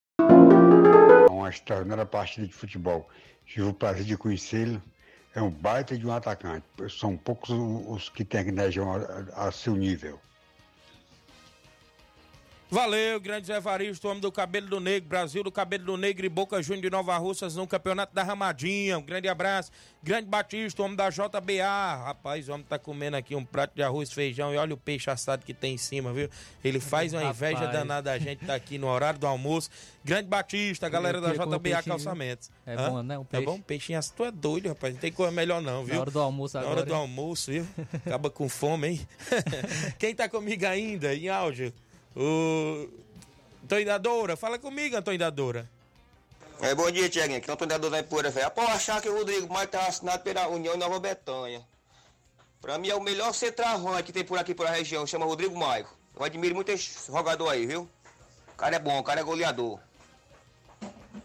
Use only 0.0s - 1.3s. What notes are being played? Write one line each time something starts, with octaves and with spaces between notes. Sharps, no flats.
E4
F3 A#3 C#4 F4
G4
G#4
G#4
A4
B4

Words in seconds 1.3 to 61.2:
uma extraordinária partida de futebol. Tive o prazer de conhecê-lo. É um baita de um atacante. São poucos os que têm aqui na região a, a seu nível. Valeu, grande Zé Varisto, homem do cabelo do negro, Brasil do cabelo do negro e Boca Juniors de Nova Russas no campeonato da Ramadinha. Um grande abraço. Grande Batista, homem da JBA. Rapaz, o homem tá comendo aqui um prato de arroz, feijão e olha o peixe assado que tem em cima, viu? Ele faz uma inveja Rapaz. danada a gente tá aqui no horário do almoço. Grande Batista, galera da JBA peixinho, Calçamentos. É Hã? bom, né? Um É peixe. bom? Peixinho assado, tu é doido, rapaz. Não tem coisa melhor não, viu? Na hora do almoço Na agora. hora do hein? almoço, viu? Acaba com fome, hein? Quem tá comigo ainda, em áudio? O. Antônio da Doura, fala comigo, Antônio da Doura. É, bom dia, Tiaguinho. Aqui é o Antônio da Dona Poeira, velho. Após achar que o Rodrigo Maia tá assinado pela União Nova Betânia. Pra mim é o melhor centroavante que tem por aqui pela região, chama Rodrigo Maio. Eu admiro muito esse jogador aí, viu? O cara é bom, o cara é goleador.